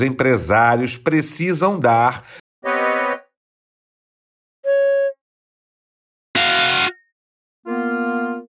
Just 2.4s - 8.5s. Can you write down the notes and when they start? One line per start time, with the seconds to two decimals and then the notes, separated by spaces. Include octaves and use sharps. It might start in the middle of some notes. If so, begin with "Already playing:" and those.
2.65 B3 C4 G4 B4 C#5 D#5
4.65 C#5
6.36 F#4 F5
7.66 A#3 B3 F4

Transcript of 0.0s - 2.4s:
empresários precisam dar